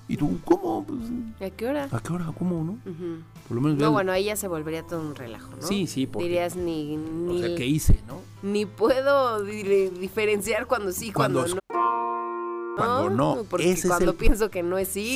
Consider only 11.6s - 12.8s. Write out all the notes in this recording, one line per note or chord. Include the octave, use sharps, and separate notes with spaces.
A#3 F4 A#4